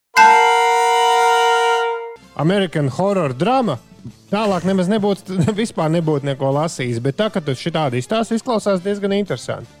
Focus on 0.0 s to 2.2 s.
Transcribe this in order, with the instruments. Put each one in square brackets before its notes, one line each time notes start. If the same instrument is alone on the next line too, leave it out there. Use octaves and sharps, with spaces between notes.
[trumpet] A#4 [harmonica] F5 F#5 B5 [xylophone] A5 F#6 G6 [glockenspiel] C7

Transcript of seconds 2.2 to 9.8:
American Horror drama, tālāk nemaz nebūtu, vispār nebūtu neko lasījis. Bet tā, ka tu šitādi izstāsti, izklausās diezgan interesanti.